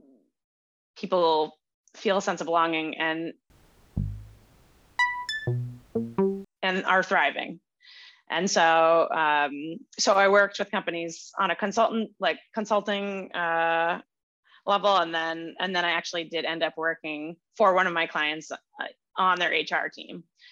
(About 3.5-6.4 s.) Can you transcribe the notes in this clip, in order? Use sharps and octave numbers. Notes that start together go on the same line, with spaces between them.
G#1
B5
A6
B2
A#2
G3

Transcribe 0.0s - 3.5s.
people feel a sense of belonging and